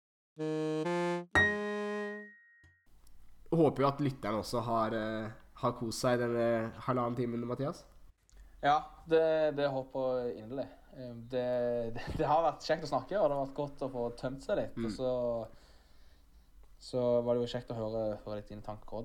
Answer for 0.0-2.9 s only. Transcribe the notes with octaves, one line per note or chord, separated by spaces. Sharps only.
D#3
F3
G#3 A#6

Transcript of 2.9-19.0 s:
håper jo at lytterne også har, har kost seg denne halvannen timen, Mathias. Ja, det, det håper jeg inderlig. Det, det, det, har vært kjekt å snakke, og det har vært godt å få tømt seg litt. Mm. Og så, så, var det jo kjekt å høre, høre litt dine tanker.